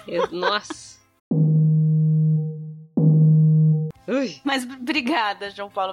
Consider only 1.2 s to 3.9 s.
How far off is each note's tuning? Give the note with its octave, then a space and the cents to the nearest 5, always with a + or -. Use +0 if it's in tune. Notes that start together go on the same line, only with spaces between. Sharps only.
D#3 +5
D#3 +5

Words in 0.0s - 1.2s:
Eu- nossa.